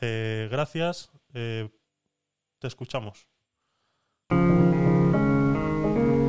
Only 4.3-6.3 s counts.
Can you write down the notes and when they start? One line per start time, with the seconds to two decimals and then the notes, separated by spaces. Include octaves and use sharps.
4.31 C#3 F3
4.49 D#3
4.58 C#3
4.73 C#3
4.86 D#3
5.13 G#3 C#4
5.55 D#3
5.84 G#3
5.96 C#3 A#3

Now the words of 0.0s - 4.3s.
eh, gracias. Eh, te escuchamos.